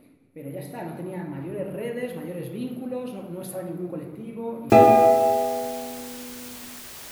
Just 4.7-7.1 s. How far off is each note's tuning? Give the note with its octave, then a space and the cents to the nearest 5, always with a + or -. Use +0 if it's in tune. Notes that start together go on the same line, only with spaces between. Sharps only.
B3 +0 G#4 -45 E5 +0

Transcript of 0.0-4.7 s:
Pero ya está, no tenía mayores redes, mayores vínculos, no, estaba en ningún colectivo y